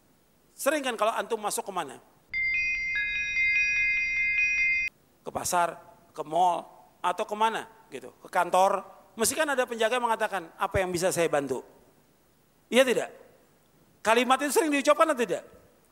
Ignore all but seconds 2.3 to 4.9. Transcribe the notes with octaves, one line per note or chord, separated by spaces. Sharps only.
C7
D#7
D#7
G#6
D#7
C7
D#7
C7
D#7
C7
D#7
C7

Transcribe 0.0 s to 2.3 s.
Sering kan kalau antum masuk ke mana?